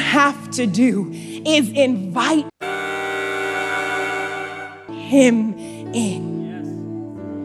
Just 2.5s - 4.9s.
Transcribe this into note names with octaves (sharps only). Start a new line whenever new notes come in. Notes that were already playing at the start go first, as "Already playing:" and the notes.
G2 D#3 G3 G4 F#5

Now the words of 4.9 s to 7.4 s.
Him in.